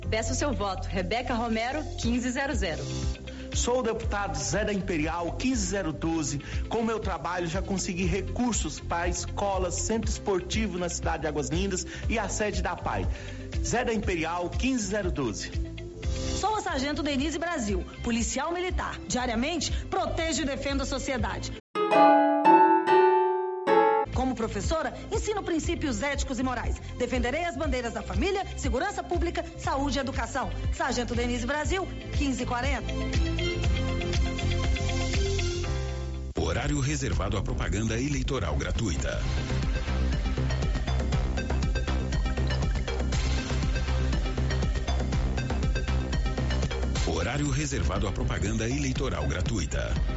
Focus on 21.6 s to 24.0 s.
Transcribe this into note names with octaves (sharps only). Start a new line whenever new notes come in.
G#4
D4 C5 E5 G#5
E4 F#4 A5
F#4 G4 A5
C#4 G#4 A4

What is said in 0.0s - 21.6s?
Peço seu voto. Rebeca Romero, 1500. Sou o deputado Zé da Imperial 15012. Com meu trabalho já consegui recursos para escolas, centro esportivo na cidade de Águas Lindas e a sede da PAI. Zé da Imperial 15012. Sou a Sargento Denise Brasil, policial militar. Diariamente, protejo e defendo a sociedade.